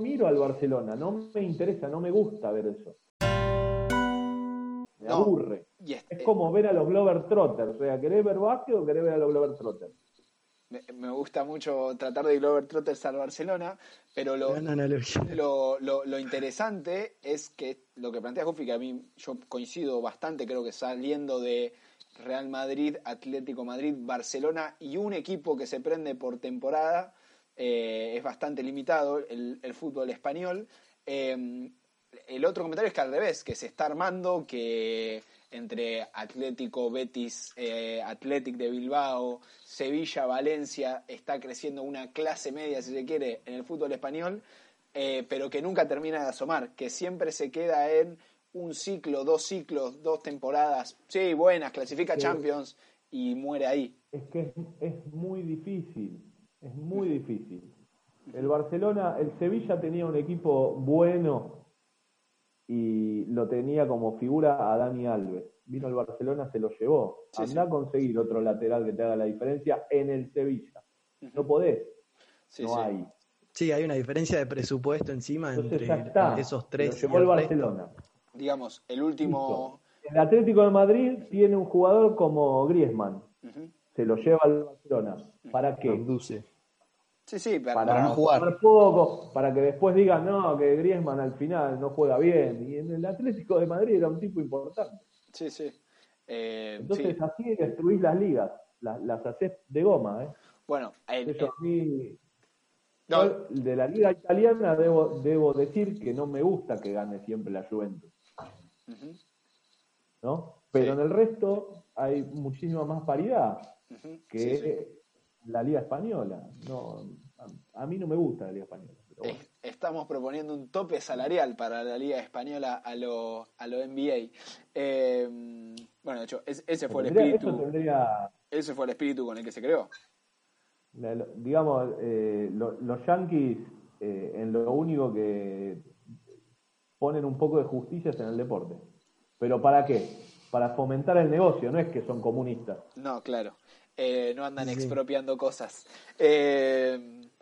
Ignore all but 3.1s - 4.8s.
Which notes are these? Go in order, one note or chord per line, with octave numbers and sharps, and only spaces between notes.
G#1 A#2 G3 F4
B3 F#5 B5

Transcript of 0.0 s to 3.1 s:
miro al Barcelona, no me interesa, no me gusta ver eso.